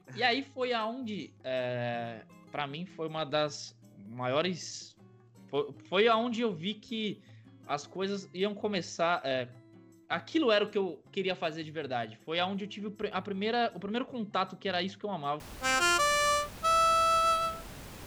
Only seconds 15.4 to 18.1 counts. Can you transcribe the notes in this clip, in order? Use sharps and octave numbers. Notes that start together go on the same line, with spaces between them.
C4
F4
D5
E5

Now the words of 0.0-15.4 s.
E aí foi aonde, é, para mim, foi uma das maiores. Foi, foi aonde eu vi que as coisas iam começar. É, aquilo era o que eu queria fazer de verdade. Foi aonde eu tive a primeira, o primeiro contato que era isso que eu amava